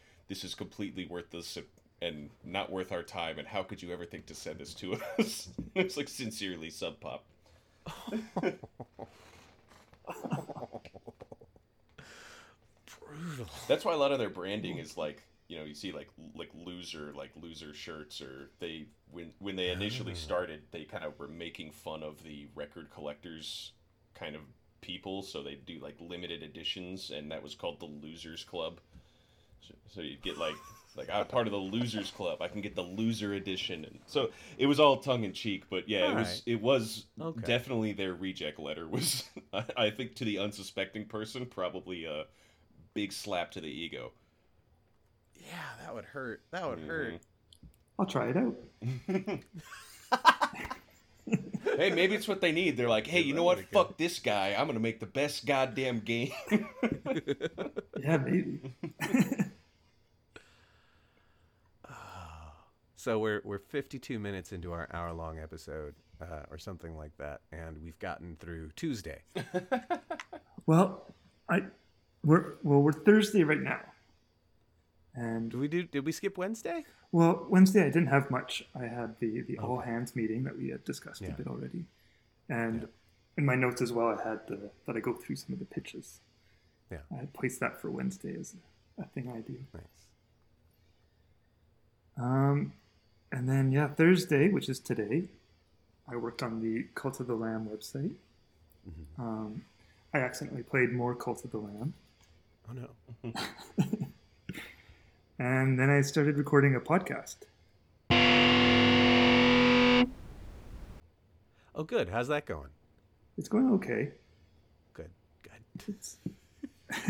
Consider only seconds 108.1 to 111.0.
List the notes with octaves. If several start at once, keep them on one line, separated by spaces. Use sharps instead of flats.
B3 F4